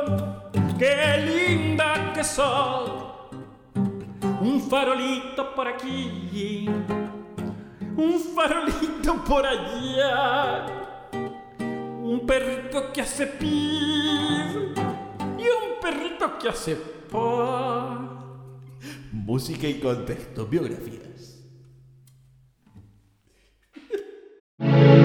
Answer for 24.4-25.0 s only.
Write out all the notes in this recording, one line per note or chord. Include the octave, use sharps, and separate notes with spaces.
C#3 E3 A3 C#4